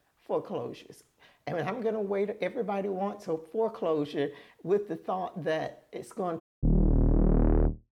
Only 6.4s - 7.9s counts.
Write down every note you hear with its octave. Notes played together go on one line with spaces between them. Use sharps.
D#1